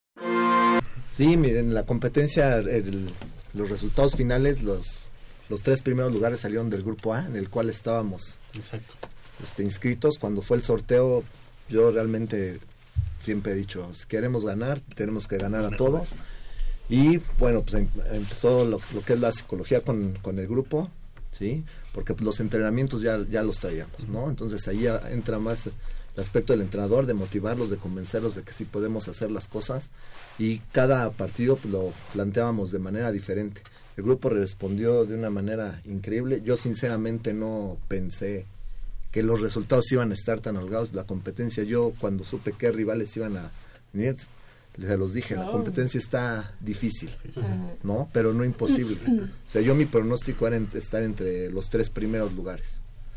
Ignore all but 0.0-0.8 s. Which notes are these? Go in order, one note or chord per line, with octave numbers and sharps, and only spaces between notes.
F3 A#3 F4 C5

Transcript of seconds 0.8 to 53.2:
Sí, miren, la competencia, el- los resultados finales, los, los tres primeros lugares salieron del grupo A, en el cual estábamos Exacto. este, inscritos. Cuando fue el sorteo, yo realmente siempre he dicho, si queremos ganar, tenemos que ganar a todos. Y bueno, pues em- empezó lo, lo que es la psicología con, con el grupo, ¿sí? Porque pues, los entrenamientos ya, ya los traíamos, ¿no? Entonces ahí entra más el aspecto del entrenador, de motivarlos, de convencerlos de que sí podemos hacer las cosas. Y cada partido pues, lo planteábamos de manera diferente. El grupo respondió de una manera increíble. Yo sinceramente no pensé que los resultados iban a estar tan holgados. La competencia, yo cuando supe qué rivales iban a venir, les los dije, la Oh. competencia está difícil. ¿no? Pero no imposible. O sea, yo mi pronóstico era en- estar entre los tres primeros lugares.